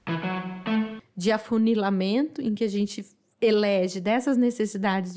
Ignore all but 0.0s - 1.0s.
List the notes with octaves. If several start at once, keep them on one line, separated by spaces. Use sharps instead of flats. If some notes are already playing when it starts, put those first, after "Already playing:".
E3
F#3
A3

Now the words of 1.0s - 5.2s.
de afunilamento, em que a gente elege dessas necessidades